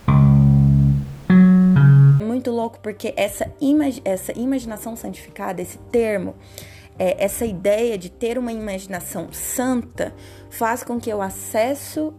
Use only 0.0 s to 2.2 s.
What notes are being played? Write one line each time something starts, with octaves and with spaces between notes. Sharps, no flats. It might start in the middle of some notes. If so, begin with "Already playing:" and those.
C#2
F#3
C#3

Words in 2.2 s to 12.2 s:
muito louco porque essa, imag essa imaginação santificada, esse termo, é, essa ideia de ter uma imaginação santa faz com que eu acesso